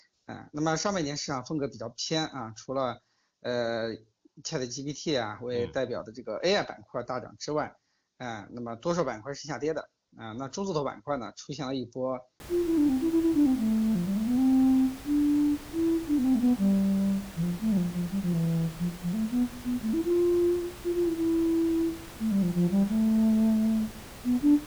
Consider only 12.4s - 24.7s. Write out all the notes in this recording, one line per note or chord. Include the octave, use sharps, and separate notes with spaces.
F4
E4
D4
C4
E4
E4
E4
D4
C4
A3
F3
G3
A3
B3
C4
D4
E4
D4
B3
C4
A3
B3
G3
E3
F3
A3
G3
F3
F3
G3
F3
E3
F3
F3
A3
B3
B3
A3
E4
F4
F4
F4
E4
E4
A3
G3
F3
F3
G3
A3
B3
D4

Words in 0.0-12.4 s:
啊，那么上半年市场风格比较偏啊，除了呃，ChatGPT 啊为代表的这个 AI 板块大涨之外，啊，那么多数板块是下跌的啊。那中字头板块呢出现了一波